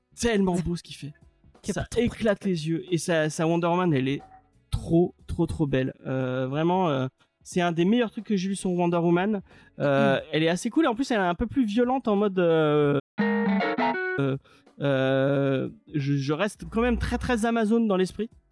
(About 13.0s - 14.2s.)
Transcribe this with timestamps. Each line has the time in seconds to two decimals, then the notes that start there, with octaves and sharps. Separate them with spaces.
13.19 G#3 A#4
13.46 G3 A3
13.60 D#4 A4 A#4 C#5 F5
13.78 B3 A4 E5 F5 G#5 A#5
13.94 F#4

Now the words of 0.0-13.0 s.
tellement beau ce qu'il fait. ça éclate les yeux et sa, sa Wonder Woman elle est trop trop trop belle. Euh, vraiment, euh, c'est un des meilleurs trucs que j'ai vu sur Wonder Woman. Euh, Elle est assez cool et en plus elle est un peu plus violente en mode.